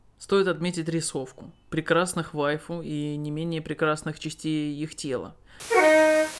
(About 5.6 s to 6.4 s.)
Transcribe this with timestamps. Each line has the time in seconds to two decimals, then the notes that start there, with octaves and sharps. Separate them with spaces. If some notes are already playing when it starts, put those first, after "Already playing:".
5.70 A#4
5.75 F#4
5.80 D#4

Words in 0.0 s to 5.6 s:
стоит отметить рисовку прекрасных вайфу и не менее прекрасных частей их тела.